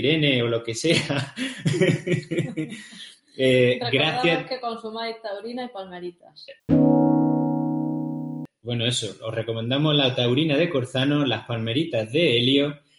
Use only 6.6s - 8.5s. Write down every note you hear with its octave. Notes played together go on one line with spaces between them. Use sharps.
D#3 B3 C#4 D#4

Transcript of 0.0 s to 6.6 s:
Irene o lo que sea, eh, gracias. que consumáis taurina y palmeritas.